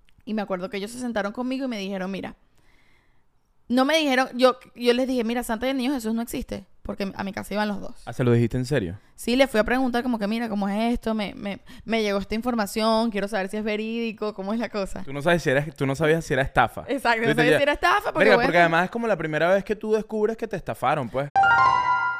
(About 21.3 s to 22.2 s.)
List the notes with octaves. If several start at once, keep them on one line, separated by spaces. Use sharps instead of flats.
G5
F6
A#5
C6
B5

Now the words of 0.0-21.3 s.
y me acuerdo que ellos se sentaron conmigo y me dijeron, mira, no me dijeron, yo, yo les dije, mira, Santa y el Niño Jesús no existe, porque a mi casa iban los dos. Ah, ¿se lo dijiste en serio? Sí, le fui a preguntar como que, mira, ¿cómo es esto? Me, me, me llegó esta información, quiero saber si es verídico, cómo es la cosa. Tú no, sabes si era, tú no sabías si era estafa. Exacto, no te sabía decía, si era estafa, porque Verga, bueno, porque además es como la primera vez que tú descubres que te estafaron, pues.